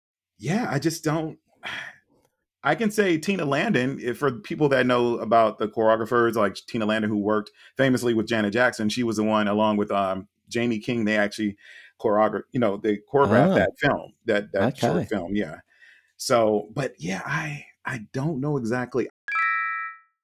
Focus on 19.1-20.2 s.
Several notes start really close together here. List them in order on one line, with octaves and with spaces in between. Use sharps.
G#6 D7 E6 B6 A#6